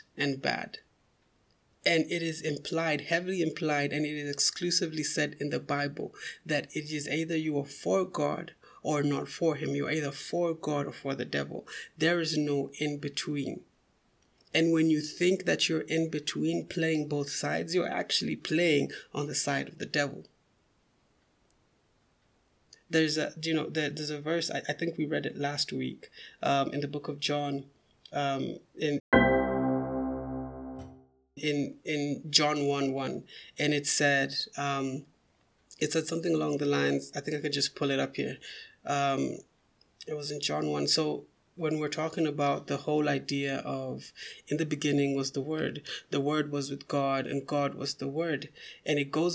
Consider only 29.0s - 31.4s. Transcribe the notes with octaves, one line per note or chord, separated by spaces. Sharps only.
C2 C4 G6 B6